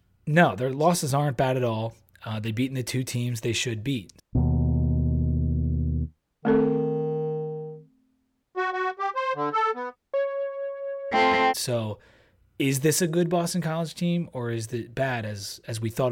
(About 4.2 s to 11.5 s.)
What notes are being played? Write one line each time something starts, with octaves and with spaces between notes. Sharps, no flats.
D#2 B2
D#3 A3 C4 A4
F#4
F#4
G4
C5
D3
A4
B3
C#5
A3 C4 F4 G5